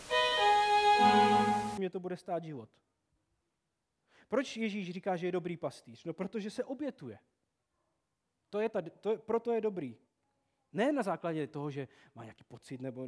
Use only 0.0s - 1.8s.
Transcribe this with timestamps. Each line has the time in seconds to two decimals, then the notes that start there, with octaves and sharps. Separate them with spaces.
0.10 B4 D#5
0.40 G#4
0.97 A2 G#3 B3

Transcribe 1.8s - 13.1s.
mě to bude stát život. Proč Ježíš říká, že je dobrý pastýř? No, protože se obětuje. To je tady, to je, proto je dobrý. Ne na základě toho, že má nějaký pocit, nebo